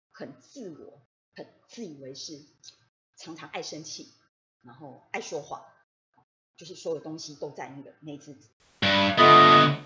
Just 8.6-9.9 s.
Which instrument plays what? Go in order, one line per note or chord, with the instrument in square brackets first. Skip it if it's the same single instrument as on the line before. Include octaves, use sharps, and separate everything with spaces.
[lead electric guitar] G2
[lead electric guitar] D3 B3 [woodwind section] A3 F4 D#5